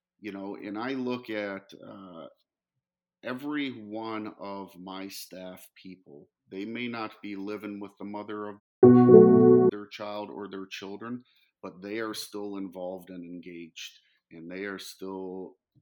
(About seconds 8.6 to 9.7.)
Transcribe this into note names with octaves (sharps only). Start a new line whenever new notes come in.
B2 F#4
F#3 A3
B2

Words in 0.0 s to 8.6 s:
you know and i look at uh, every one of my staff people, they may not be living with the mother of